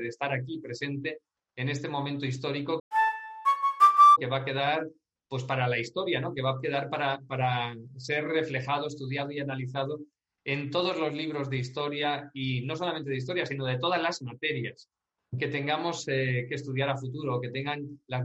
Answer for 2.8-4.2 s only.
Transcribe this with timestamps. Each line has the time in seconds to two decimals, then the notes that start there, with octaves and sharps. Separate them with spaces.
2.93 A5
3.46 C#6
3.63 C#6
3.81 D6
3.98 D6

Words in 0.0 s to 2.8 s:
de estar aquí presente en este momento histórico